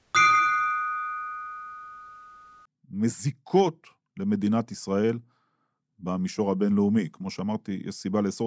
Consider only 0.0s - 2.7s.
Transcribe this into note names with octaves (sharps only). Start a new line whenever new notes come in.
D#6 F#6 C7 D7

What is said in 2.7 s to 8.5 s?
מזיקות למדינת ישראל במישור הבינלאומי. כמו שאמרתי, יש סיבה לאסור